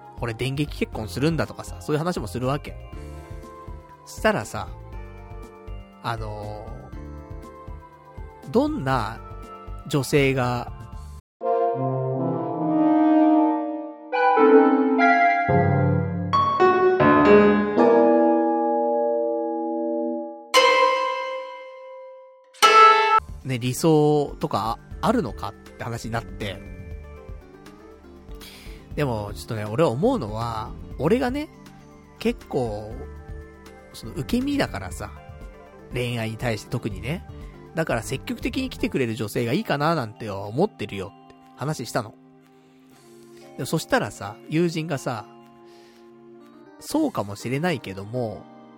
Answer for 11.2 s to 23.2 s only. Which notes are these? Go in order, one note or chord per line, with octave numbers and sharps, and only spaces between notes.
A#3 F4 A#4 C5
C3
A#2 D3 E3
A#3 D4 D#4
B4 G5 G#5 B5 F#6
C4 C#4 D#4 A4
F5 G5 F6 G#6 B6 C7
G2 C#3 F3
C#6
F#4
D2
G#3
B3 E4 A#4 D5 G#5
C5 B5 C6
G#4 A4 E5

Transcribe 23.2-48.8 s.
ね、理想とかあるのかって話になって、でも、ちょっとね、俺は思うのは、俺がね、結構、その受け身だからさ、恋愛に対して特にね。だから積極的に来てくれる女性がいいかななんて思ってるよ話したの。でそしたらさ、友人がさ、そうかもしれないけども、